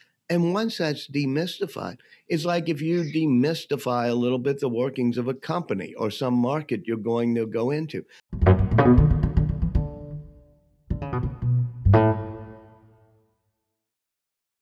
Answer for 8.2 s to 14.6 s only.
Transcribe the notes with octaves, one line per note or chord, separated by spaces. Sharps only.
G2
E2
F#2
F#2
A2
C#3
B2
D3
D3
D3
D3
D3
E3
D3
D3
C#3
B2
C#3
B2
G2
A2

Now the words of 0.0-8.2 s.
And once that's demystified, it's like if you demystify a little bit the workings of a company or some market you're going to go into,